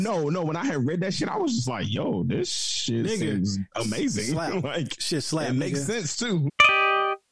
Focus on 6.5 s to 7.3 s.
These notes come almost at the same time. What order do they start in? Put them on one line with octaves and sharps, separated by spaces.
D5 D#5 G4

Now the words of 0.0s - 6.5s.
no, no. When I had read that shit, I was just like, "Yo, this shit Nigga, seems amazing. slap. like Shit slap, It makes sense too.